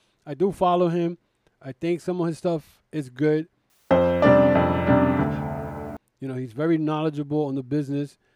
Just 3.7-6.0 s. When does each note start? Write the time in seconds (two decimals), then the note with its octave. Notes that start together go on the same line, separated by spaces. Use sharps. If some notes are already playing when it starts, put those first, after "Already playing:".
3.91 F2 C5
4.22 C3 G3 D4 D5
4.55 F2
4.87 C3 G3 D4
5.19 D2